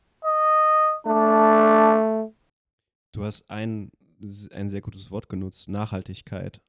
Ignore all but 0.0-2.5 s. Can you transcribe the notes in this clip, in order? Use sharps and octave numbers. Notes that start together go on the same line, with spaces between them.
D#5
A3 D4